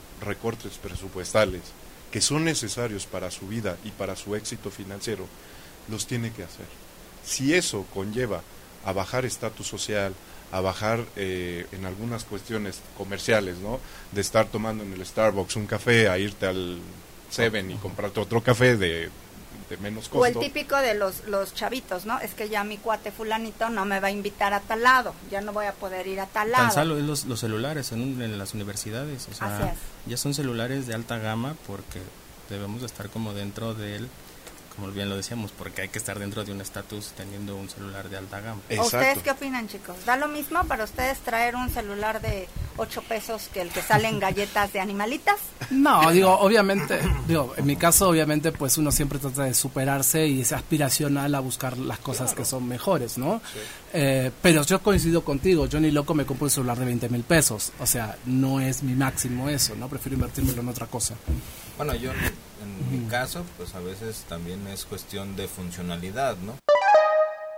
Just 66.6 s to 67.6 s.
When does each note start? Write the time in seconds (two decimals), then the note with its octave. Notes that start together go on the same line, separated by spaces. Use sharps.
66.69 D5
66.75 B5
66.82 G5
66.88 G#5
66.94 D#5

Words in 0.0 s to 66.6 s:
recortes presupuestales que son necesarios para su vida y para su éxito financiero, los tiene que hacer Si eso conlleva a bajar estatus social, a bajar eh, en algunas cuestiones comerciales, ¿no? De estar tomando en el Starbucks un café, a irte al Seven y comprarte otro café de, de menos costo. O el típico de los, los chavitos, ¿no? Es que ya mi cuate fulanito no me va a invitar a tal lado, ya no voy a poder ir a tal lado. Tan solo es los, los celulares en, un- en las universidades, o Así sea, es. ya son celulares de alta gama porque debemos de estar como dentro del, como bien lo decíamos, porque hay que estar dentro de un estatus teniendo un celular de alta gama. ¿O ¿Ustedes Exacto. qué opinan, chicos? ¿Da lo mismo para ustedes traer un celular de 8 pesos que el que sale en galletas de animalitas? No, digo, obviamente, digo, en mi caso, obviamente, pues uno siempre trata de superarse y es aspiracional a buscar las cosas que son mejores, ¿no? Eh, pero yo coincido contigo, yo ni loco me compro un celular de 20 mil pesos, o sea, no es mi máximo eso, ¿no? Prefiero invertirlo en otra cosa. Bueno, yo en mi caso, pues a veces también es cuestión de funcionalidad, ¿no?